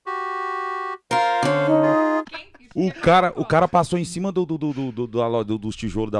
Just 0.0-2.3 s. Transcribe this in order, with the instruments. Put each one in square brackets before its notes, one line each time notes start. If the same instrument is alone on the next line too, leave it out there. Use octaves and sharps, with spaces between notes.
[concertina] F#4 G4
[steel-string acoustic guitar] F4 A#4 [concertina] C5 F5
[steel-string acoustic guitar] D3 C#4
[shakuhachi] D#4
[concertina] F4 G#4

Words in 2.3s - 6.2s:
o cara, o cara passou em cima do, do, do, do, do- dos tijolos da